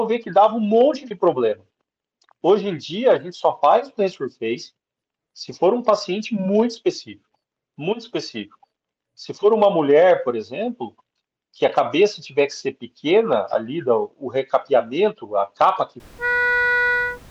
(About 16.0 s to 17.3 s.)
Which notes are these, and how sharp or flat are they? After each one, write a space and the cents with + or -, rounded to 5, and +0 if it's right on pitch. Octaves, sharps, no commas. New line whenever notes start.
B4 -20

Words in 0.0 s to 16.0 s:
a ver que dava um monte de problema. Hoje em dia, a gente só faz o Resurface se for um paciente muito específico. Muito específico. Se for uma mulher, por exemplo, que a cabeça tiver que ser pequena, ali o recapeamento, a capa que